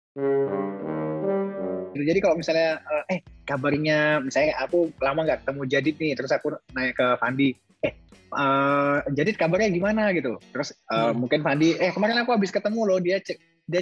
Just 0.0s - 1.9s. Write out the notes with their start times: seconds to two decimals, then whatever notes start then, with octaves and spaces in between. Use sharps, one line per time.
0.16 C#3
0.46 G2
0.80 D#2
1.22 G3
1.58 F#2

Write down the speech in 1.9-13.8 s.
gitu. Jadi kalau misalnya, eh, eh, kabarnya, misalnya aku lama nggak ketemu Jadid nih, terus aku nanya ke Fandi, eh, eh, Jadid kabarnya gimana gitu. Terus eh, Hmm. mungkin Fandi, eh kemarin aku habis ketemu loh, dia dia